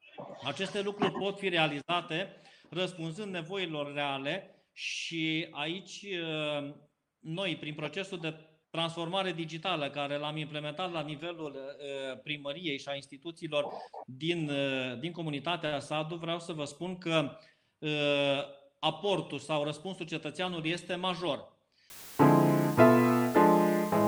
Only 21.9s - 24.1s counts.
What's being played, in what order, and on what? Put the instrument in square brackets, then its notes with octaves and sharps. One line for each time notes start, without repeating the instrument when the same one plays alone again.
[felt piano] D3 F3 G#3 C4 E4
B2 B3 F4 A4 E5
F3 G#3 D4 A4
A2 E3 G#3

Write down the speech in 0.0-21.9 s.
Aceste lucruri pot fi realizate răspunzând nevoilor reale și aici uh, noi, prin procesul de transformare digitală care l-am implementat la nivelul uh, primăriei și a instituțiilor din, uh, din comunitatea Sadu, vreau să vă spun că aportul sau răspunsul cetățeanului este major.